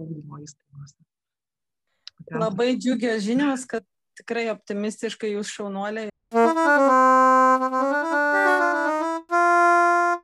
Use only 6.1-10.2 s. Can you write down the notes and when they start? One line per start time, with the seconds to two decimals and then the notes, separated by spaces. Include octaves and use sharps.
6.34 A#3
6.45 E4
6.55 E4
6.65 D4
6.77 C#4
6.87 C4
7.59 C4
7.70 C4
7.80 C#4
7.91 D4
8.02 E4
8.11 D4
8.33 G4
8.45 F#4
8.59 F4
8.72 E4
8.85 D#4
9.00 E4
9.31 F4